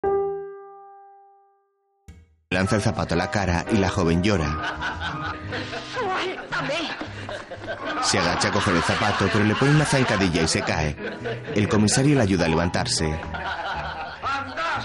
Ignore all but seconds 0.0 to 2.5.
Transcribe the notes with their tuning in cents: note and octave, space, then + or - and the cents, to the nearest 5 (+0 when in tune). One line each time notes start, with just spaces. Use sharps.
G4 +20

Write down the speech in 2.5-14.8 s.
lanza el zapato a la cara y la joven llora. ¡Suéltame! Se agacha a coger el zapato, pero le pone una zancadilla y se cae. El comisario le ayuda a levantarse. ¡Anda!